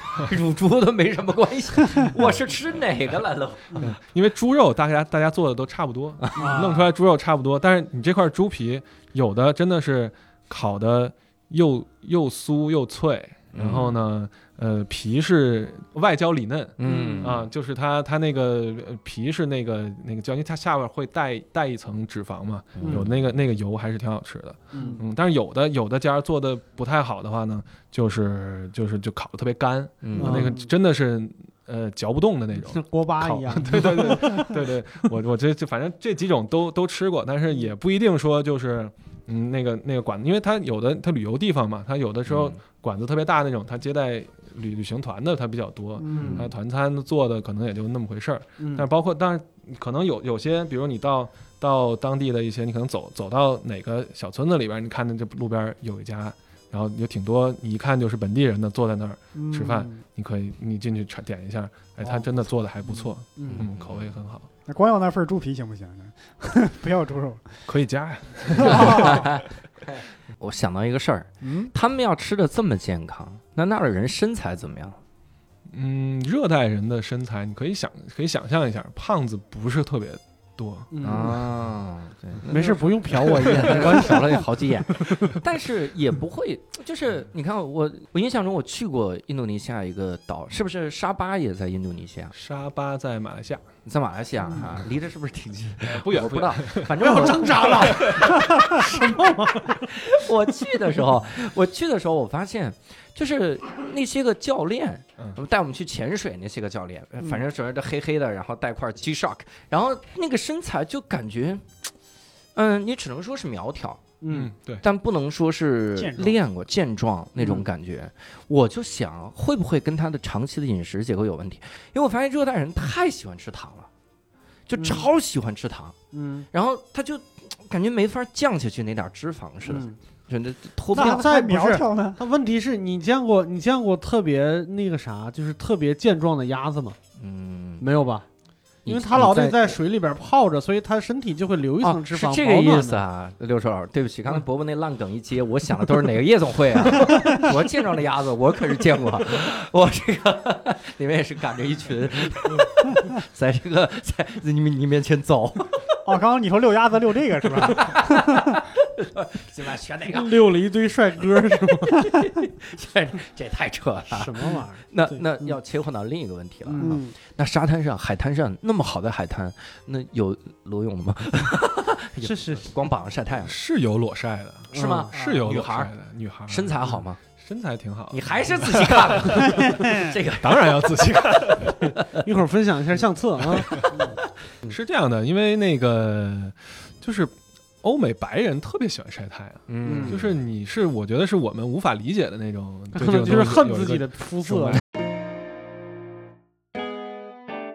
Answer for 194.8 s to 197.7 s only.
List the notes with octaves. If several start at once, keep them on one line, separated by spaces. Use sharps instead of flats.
A#1 F3 D#4
G#3 B3 G#4
A3 D4 G4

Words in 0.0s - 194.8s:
乳猪都没什么关系，我是吃哪个来了？因为猪肉大家大家做的都差不多，啊弄出来猪肉差不多，但是你这块猪皮有的真的是烤的又又酥又脆，然后呢，呃，皮是外焦里嫩。嗯啊，就是它，它那个呃皮是那个那个焦，因为它下边会带带一层脂肪嘛，嗯有那个那个油还是挺好吃的，嗯嗯，但是有的有的家做的不太好的话呢，就是就是就烤的特别干，嗯那个真的是呃嚼不动的那种，像锅巴一样， 对对对对对，我我这这反正这几种都都吃过，但是也不一定说就是嗯那个那个馆子，因为它有的它旅游地方嘛，它有的时候馆子特别大那种，他接待旅旅行团的他比较多，嗯它团餐做的可能也就那么回事儿。嗯但是包括当然可能有有些，比如你到到当地的一些，你可能走走到哪个小村子里边，你看见这路边有一家。然后有挺多，你一看就是本地人的坐在那儿，吃饭你可以你进去尝点一下，哎，他真的做的还不错，嗯嗯，口味很好，那光要那份猪皮行不行呢？不要猪肉。可以加呀。我想到一个事儿，嗯，他们要吃的这么健康，那那儿的人身材怎么样？嗯，热带人的身材，你可以想可以想象一下，胖子不是特别多，嗯，啊，对， 没事，不用瞟我一眼，没我关系。瞟了你好几眼，但是也不会，就是你看我，我印象中我去过印度尼西亚一个岛，是不是沙巴也在印度尼西亚？沙巴在马来西亚，你在马来西亚哈，离这是不是挺近？不远不远我不知道，反正我挣扎了。什么？我去的时候，我去的时候，我发现就是那些个教练，嗯。带我们去潜水那些个教练，反正整个都黑黑的，然后带块 G Shock，然后那个身材就感觉，嗯， 你只能说是苗条，嗯，对，但不能说是练过健壮那种嗯感觉。我就想，会不会跟他的长期的饮食结构有问题？因为我发现热带人太喜欢吃糖了，就嗯。超喜欢吃糖，嗯，然后他就感觉没法降下去那点脂肪似的，嗯就那脱不。再苗条呢？他问题是你见过你见过特别那个啥，就是特别健壮的鸭子吗？嗯，没有吧？因为它老得在水里边泡着，所以它身体就会留一啊层脂肪，是这个意。思啊，六叔老师，对不起，刚才伯伯那烂梗一接，我想的都是哪个夜总会啊？我见着的鸭子，我可是见过，我这个里面也是赶着一群，在这个在你们你面前走，哦，刚刚你说遛鸭子遛这个是吧？今晚选哪个？溜了一堆帅哥是吗？这 这太扯了。什么玩意儿？那对那要切换到另一个问题了。嗯嗯，那沙滩上、海滩上那么好的海滩，那有裸泳的吗？有是是光膀子晒太阳是有裸晒的，是吗？是有女孩儿裸晒的，女孩儿身材好吗？身材挺好，你还是仔细看了这个当然要仔细看。一会儿分享一下相册啊。是这样的，因为那个就是欧美白人特别喜欢晒太阳，嗯，就是你是我觉得是我们无法理解的那种，就是这种东西有一个恨自己的肤色。